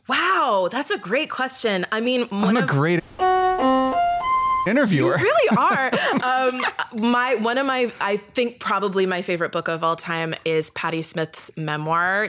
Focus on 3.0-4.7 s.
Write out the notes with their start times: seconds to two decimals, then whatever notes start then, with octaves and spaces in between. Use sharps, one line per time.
3.19 F#4
3.59 C4
3.95 F5
4.23 C6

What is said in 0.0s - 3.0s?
Wow, that's a great question. I mean, I'm a of- great